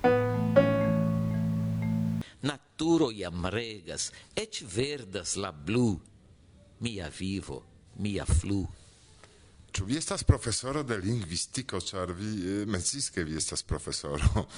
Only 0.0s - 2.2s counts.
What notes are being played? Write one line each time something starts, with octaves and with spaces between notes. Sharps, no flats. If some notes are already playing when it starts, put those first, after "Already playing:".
A2 B3
E3 A3
A2 C#4
E3 A3
A2
E3 A3
A2
E3 A3